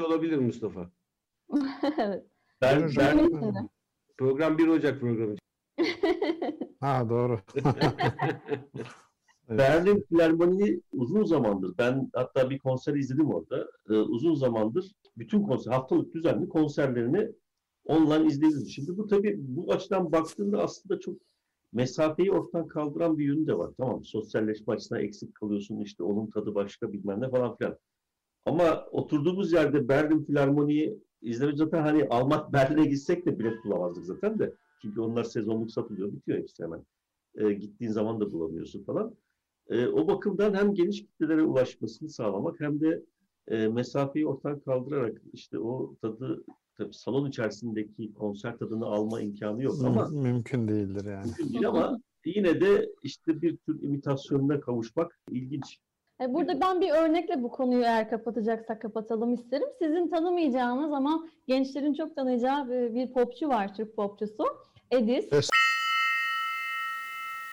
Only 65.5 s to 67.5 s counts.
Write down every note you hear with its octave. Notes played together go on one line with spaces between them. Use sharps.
E6 A#6 C7 E7 F#7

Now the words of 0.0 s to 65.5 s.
olabilir Mustafa. evet. Ben, ben, program 1 Ocak programı. ha doğru. Berlin Filarmoni'yi uzun zamandır, ben hatta bir konser izledim orada. Ee, uzun zamandır bütün konser, haftalık düzenli konserlerini online izleyebiliriz. Şimdi bu tabii bu açıdan baktığında aslında çok mesafeyi ortadan kaldıran bir yönü de var. Tamam sosyalleşme açısından eksik kalıyorsun işte onun tadı başka bilmem ne falan filan. Ama oturduğumuz yerde Berlin Filarmoni'yi izlemek zaten hani almak Berlin'e gitsek de bilet bulamazdık zaten de. Çünkü onlar sezonluk satılıyor bitiyor hepsi hemen. E, gittiğin zaman da bulamıyorsun falan. E, o bakımdan hem geniş kitlelere ulaşmasını sağlamak hem de e, mesafeyi ortadan kaldırarak işte o tadı tabii salon içerisindeki konser tadını alma imkanı yok ama mümkün değildir yani. Mümkün değil ama yine de işte bir tür imitasyonuna kavuşmak ilginç. E, burada ben bir örnekle bu konuyu eğer kapatacaksak kapatalım isterim. Sizin tanımayacağınız ama gençlerin çok tanıyacağı bir popçu var, Türk popçusu. Edis. Tes,